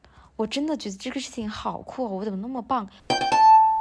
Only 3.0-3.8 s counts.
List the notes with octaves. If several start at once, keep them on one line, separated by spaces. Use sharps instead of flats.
G5
G5
A5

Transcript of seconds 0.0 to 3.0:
我真的觉得这个事情好酷，哦我怎么那么棒？